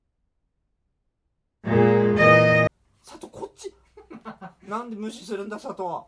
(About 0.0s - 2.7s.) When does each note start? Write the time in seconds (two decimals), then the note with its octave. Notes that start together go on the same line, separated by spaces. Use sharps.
1.65 A#2 G#3
2.14 A#2 E3 D#5